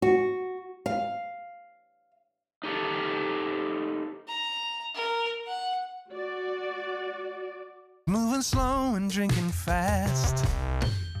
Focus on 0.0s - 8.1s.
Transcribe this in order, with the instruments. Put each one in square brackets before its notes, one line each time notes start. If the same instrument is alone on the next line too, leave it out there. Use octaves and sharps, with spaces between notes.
[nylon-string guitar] F#4
F5
[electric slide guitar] D#4 G4 A4
[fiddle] A#5
A#4
F#5
[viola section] F#4 D5